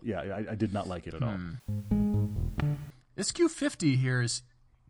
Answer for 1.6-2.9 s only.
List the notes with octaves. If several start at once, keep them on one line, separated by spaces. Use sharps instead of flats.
G#2
A1 G#3
G#2
E1
D2
D3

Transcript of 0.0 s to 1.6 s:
Yeah, I, I did not like it at all.